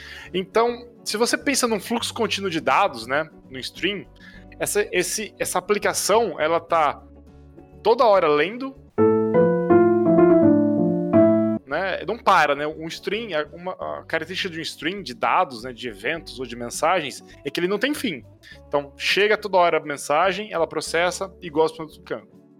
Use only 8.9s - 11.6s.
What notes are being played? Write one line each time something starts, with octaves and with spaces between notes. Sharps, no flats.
A2 A4
F3 B4
A2 F4
F3 E4
F4
E4
A2 D4
F3
A2 E4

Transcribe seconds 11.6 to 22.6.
né, não para, né? Um stream, uma a característica de um stream de dados, né, de eventos ou de mensagens, é que ele não tem fim. Então, chega toda hora a mensagem, ela processa e gosta para outro canto.